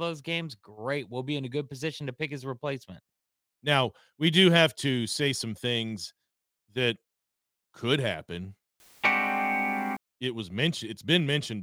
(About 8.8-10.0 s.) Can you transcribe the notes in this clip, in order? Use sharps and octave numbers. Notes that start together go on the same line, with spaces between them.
G3 G#3 C4 D4 F#4 G4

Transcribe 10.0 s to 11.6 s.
It was mentioned, it's been mentioned